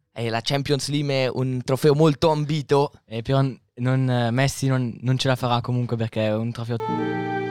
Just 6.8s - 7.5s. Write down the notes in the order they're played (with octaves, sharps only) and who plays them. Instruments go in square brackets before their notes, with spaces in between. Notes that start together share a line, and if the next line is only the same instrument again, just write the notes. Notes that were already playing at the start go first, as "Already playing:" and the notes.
Already playing: [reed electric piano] A#2 [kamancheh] A4
[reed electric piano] F3 A#3 D#4 G#4
[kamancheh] G4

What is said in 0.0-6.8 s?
E la Champions League è un trofeo molto ambito. E però non, eh, Messi non, non ce la farà comunque perché è un trofeo